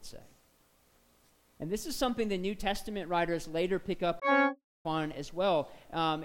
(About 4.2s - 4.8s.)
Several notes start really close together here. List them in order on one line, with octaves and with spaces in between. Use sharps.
C#5 C#4 C4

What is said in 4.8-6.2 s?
on as well um,